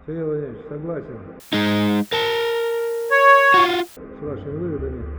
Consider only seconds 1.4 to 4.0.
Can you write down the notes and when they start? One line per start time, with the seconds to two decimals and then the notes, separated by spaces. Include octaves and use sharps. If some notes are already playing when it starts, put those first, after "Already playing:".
1.53 G#3 D#4
2.13 A#4 A5
3.11 C#5
3.54 F4 F#4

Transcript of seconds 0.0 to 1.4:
Сергей Владимирович, согласен